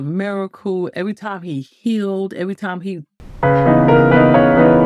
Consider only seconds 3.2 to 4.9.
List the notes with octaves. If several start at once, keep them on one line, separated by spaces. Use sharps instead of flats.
C#3 B4
E3 B3 D#4
C#3 A#4
E3 B3 D#4 B4
C#3 C#5
E3 B3 D#4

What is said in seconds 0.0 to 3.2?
miracle, every time he healed, every time he